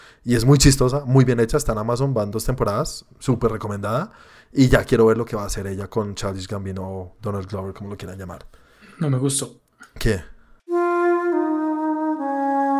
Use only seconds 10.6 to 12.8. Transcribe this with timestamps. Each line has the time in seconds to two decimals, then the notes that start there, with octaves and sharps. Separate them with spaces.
10.69 F4
11.33 D#4
12.18 C#4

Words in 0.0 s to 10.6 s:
Y es muy chistosa, muy bien hecha, está en Amazon, van dos temporadas, súper recomendada. Y ya quiero ver lo que va a hacer ella con Childish Gambino o Donald Glover, como lo quieran llamar. No me gustó. ¿Qué?